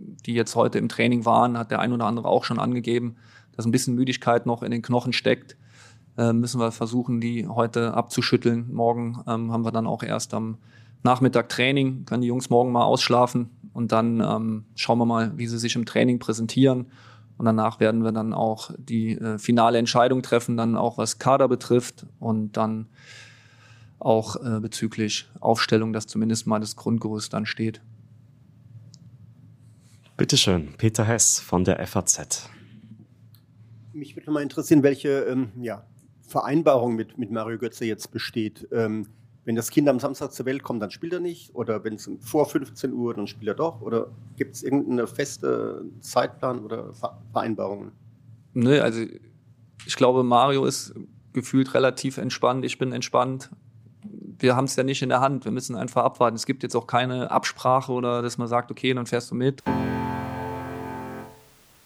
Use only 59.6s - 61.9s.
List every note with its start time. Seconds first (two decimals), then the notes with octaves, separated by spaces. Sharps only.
59.66 F2 A2 C3